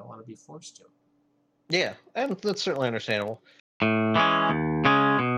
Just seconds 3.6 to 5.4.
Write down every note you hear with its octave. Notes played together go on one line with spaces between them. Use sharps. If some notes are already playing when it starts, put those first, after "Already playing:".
A2
E3 G#3 C#4
D#2
C#3 G#3 C#4
B2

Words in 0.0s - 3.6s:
don't want to be forced to. Yeah, and that's certainly understandable.